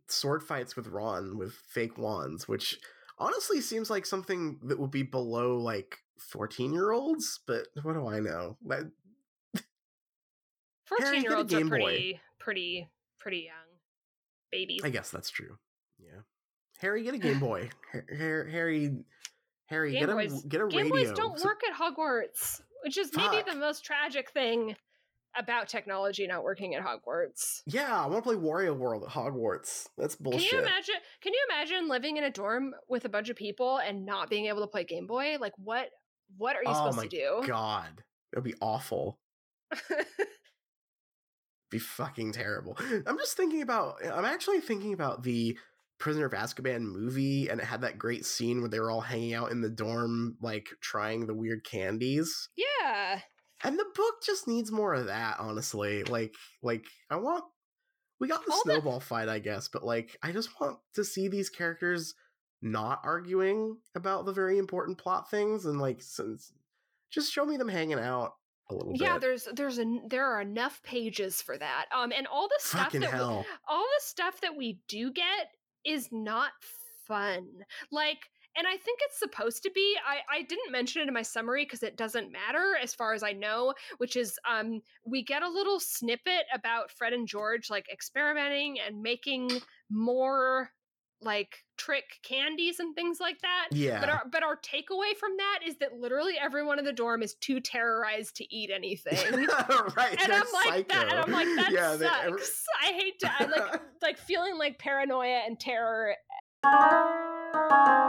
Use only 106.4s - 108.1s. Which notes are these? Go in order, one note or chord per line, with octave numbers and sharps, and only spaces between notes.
C#4
D4
D#4
E4
D#4
C#4
C4